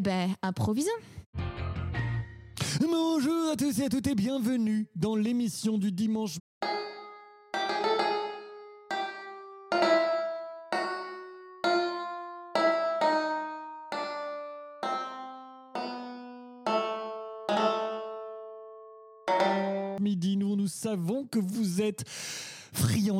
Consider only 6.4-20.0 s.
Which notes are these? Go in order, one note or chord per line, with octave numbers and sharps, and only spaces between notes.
G#4
G4
G#4
A4
G#4
G4
F4
E4
F#4
F4
E4
D#4
D4
C4
B3
A3
G#3
A3
F#3
G3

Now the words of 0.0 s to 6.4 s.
ben, improvisons. Bonjour à tous et à toutes et bienvenue dans l'émission du dimanche